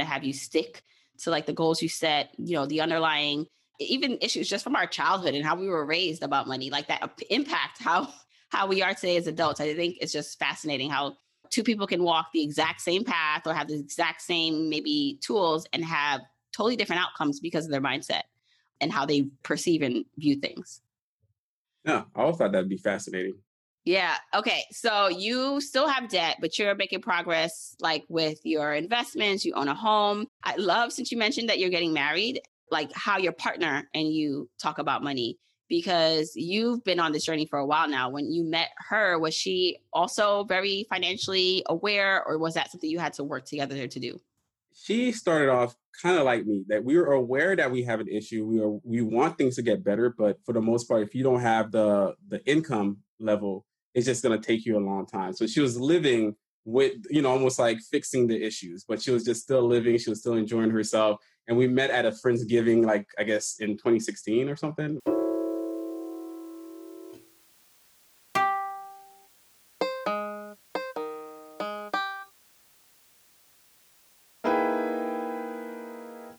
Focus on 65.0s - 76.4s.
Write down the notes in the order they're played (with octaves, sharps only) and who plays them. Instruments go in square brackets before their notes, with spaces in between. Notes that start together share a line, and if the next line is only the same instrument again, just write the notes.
[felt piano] E4 F#4 A4 C5 C#5
[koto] G4
[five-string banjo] C5
G#3
C5
D#3
G#3
G4
[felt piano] A#3 D#4 E4 G#4 B4 G5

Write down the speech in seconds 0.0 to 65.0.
have you stick to like the goals you set, you know, the underlying even issues just from our childhood and how we were raised about money, like that impact how how we are today as adults. I think it's just fascinating how two people can walk the exact same path or have the exact same maybe tools and have totally different outcomes because of their mindset and how they perceive and view things. Yeah, I always thought that'd be fascinating. Yeah. Okay. So you still have debt, but you're making progress like with your investments. You own a home. I love since you mentioned that you're getting married, like how your partner and you talk about money because you've been on this journey for a while now. When you met her, was she also very financially aware or was that something you had to work together to do? She started off kind of like me that we were aware that we have an issue. We are we want things to get better, but for the most part, if you don't have the the income level it's just going to take you a long time. So she was living with, you know, almost like fixing the issues, but she was just still living. She was still enjoying herself. And we met at a Friendsgiving, like, I guess in 2016 or something.